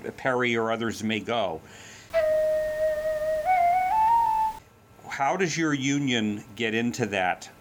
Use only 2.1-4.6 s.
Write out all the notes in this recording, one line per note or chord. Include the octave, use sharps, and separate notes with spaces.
E5
D#5
F#5
F5
F#5
A5
A#5
A5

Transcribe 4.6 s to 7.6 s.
how does your union get into that?